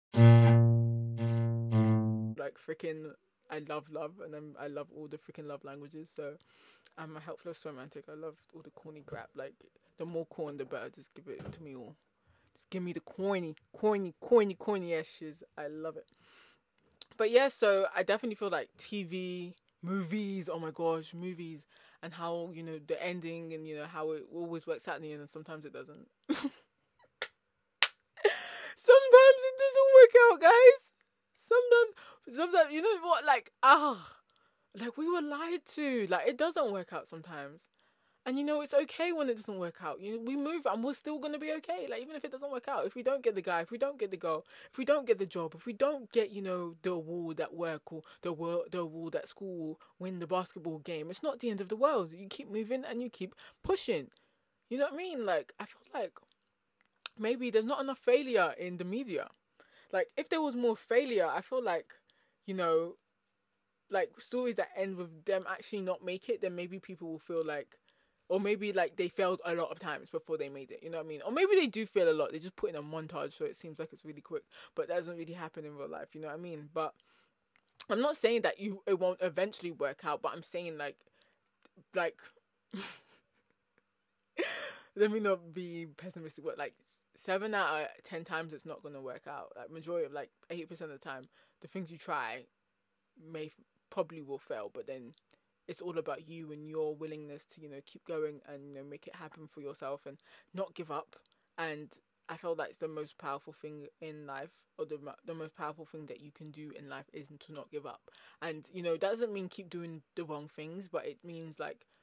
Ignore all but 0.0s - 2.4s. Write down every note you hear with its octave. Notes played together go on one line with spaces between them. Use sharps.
A#2
A#2
A2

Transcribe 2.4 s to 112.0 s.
Like freaking, I love love, and I'm, I love all the freaking love languages. So I'm a helpless romantic. I love all the corny crap. Like the more corn, the better. Just give it to me all. Just give me the corny, corny, corny, corny ashes. I love it. But yeah, so I definitely feel like TV, movies. Oh my gosh, movies, and how you know the ending, and you know how it always works out in the end, and sometimes it doesn't. Sometimes it doesn't work out, guys. Sometimes, sometimes you know what? Like ah, like we were lied to. Like it doesn't work out sometimes, And you know, it's okay when it doesn't work out. You we move and we're still gonna be okay. Like even if it doesn't work out, if we don't get the guy, if we don't get the girl, if we don't get the job, if we don't get, you know, the award at work or the world the award at school, win the basketball game, it's not the end of the world. You keep moving and you keep pushing. You know what I mean? Like I feel like maybe there's not enough failure in the media. Like if there was more failure, I feel like, you know, like stories that end with them actually not make it, then maybe people will feel like or maybe like they failed a lot of times before they made it. You know what I mean? Or maybe they do fail a lot. They just put in a montage so it seems like it's really quick, but that doesn't really happen in real life. You know what I mean? But I'm not saying that you it won't eventually work out, but I'm saying like like let me not be pessimistic, but like seven out of ten times it's not gonna work out. Like majority of like eighty percent of the time, the things you try may probably will fail, but then it's all about you and your willingness to you know keep going and you know make it happen for yourself and not give up and I feel that's the most powerful thing in life, or the the most powerful thing that you can do in life is to not give up. And you know that doesn't mean keep doing the wrong things, but it means like